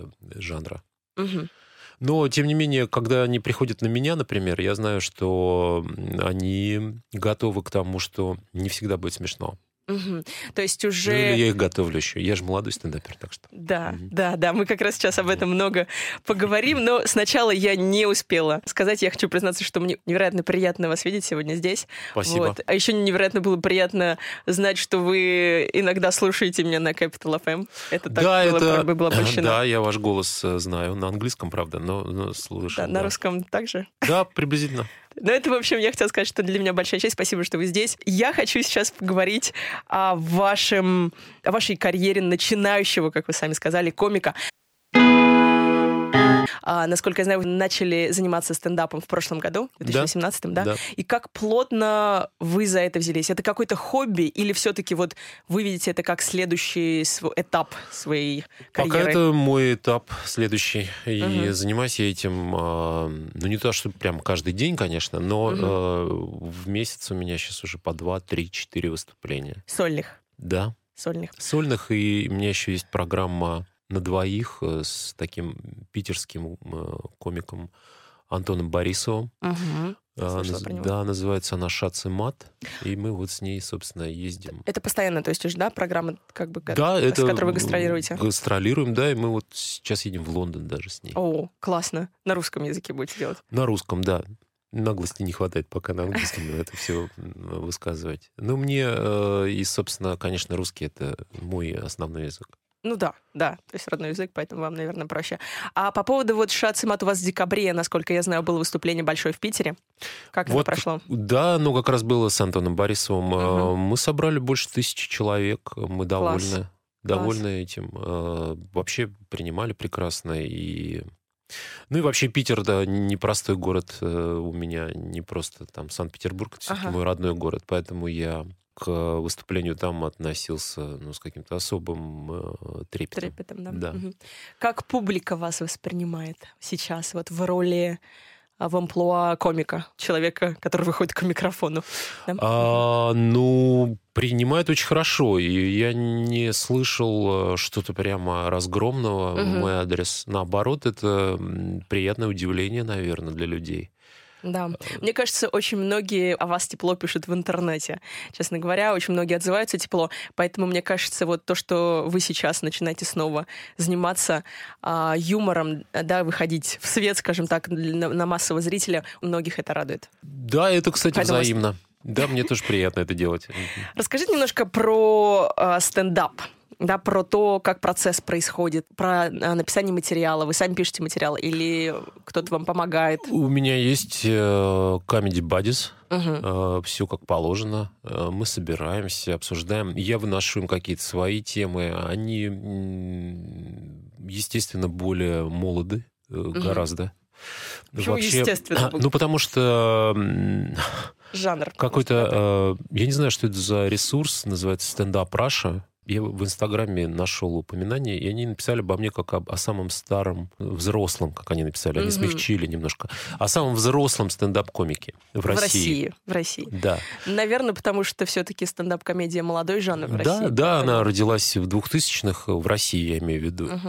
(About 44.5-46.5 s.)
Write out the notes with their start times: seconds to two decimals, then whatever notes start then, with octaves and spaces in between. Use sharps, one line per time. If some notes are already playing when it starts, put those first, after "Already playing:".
44.95 E3 B3 G#4 B4
46.14 C3 G#3 G#4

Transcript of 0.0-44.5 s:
жанра. Мгм. Но, тем не менее, когда они приходят на меня, например, я знаю, что они готовы к тому, что не всегда будет смешно. Мгм. То есть Ну, уже... или я их готовлю еще. Я же молодой стендапер, так что. Да, Мгм. да, да, мы как раз сейчас об этом много поговорим, но сначала я не успела сказать, я хочу признаться, что мне невероятно приятно вас видеть сегодня здесь. Спасибо. Вот. А еще невероятно было приятно знать, что вы иногда слушаете меня на Capital FM. Это так да, было, это... бы было польщено. Да, я ваш голос э, знаю. На английском, правда, но, но слышал. Да, на русском также. Да, приблизительно. Ну, это, в общем, я хотела сказать, что для меня большая честь. Спасибо, что вы здесь. Я хочу сейчас поговорить о, вашем, о вашей карьере начинающего, как вы сами сказали, комика.